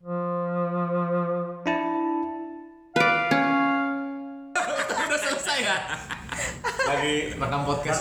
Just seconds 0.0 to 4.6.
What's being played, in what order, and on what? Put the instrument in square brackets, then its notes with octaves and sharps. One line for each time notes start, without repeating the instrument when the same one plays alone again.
[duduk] F3
[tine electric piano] D4 E4 A5
[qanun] B4 D5 [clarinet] F5
[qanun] C#4